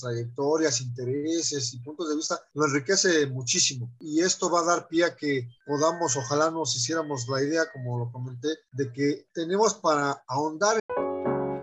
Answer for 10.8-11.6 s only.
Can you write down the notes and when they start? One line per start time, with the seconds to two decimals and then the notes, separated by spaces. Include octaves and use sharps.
10.90 B4
10.97 F#2 F#3 G#4 C#5
11.24 C#2 C#3 F#3 G#4 C#5